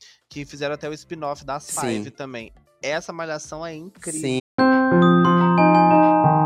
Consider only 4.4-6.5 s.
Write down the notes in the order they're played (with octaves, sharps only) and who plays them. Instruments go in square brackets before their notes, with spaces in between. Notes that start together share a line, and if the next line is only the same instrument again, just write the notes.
[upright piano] C4 [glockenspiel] G6
[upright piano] F3
[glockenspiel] D#6
[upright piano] F3 [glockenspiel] C6
[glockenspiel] A#5
[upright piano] D#4 [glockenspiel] G#5
[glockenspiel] G#5
[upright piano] D#4 [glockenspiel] A#5
[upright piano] D#3